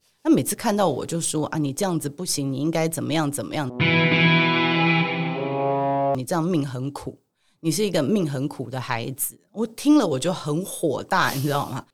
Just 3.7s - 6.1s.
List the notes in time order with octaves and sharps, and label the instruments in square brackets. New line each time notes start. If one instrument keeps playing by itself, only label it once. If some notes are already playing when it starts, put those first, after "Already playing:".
Already playing: [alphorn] B2
[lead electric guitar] E3
E3
[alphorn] C3
C#3